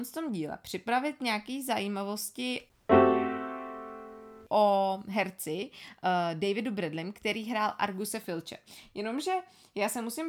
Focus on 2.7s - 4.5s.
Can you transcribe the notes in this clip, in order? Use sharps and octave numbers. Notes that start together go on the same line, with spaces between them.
A3 C4 F#4 G4 A4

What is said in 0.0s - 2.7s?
tom díle připravit nějaké zajímavosti